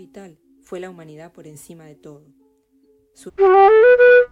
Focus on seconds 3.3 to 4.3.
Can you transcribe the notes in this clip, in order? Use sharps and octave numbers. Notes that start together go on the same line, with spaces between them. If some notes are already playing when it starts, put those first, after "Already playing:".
G4
F#4
G4
A4
B4
B4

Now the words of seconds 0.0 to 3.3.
vital fue la humanidad por encima de todo. Su